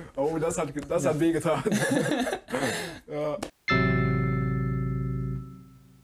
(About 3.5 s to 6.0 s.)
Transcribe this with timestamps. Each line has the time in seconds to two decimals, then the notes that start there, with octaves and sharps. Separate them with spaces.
3.68 A1 C3 F#3 E6 A6 C7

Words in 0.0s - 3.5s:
Oh, das hat, das hat wehgetan. ja.